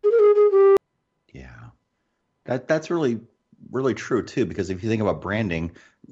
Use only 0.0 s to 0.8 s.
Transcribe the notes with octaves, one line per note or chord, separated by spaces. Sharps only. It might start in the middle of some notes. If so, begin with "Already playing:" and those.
G#4
A#4
G#4
G#4
G4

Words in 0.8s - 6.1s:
Yeah. That that's really really true too because if you think about branding,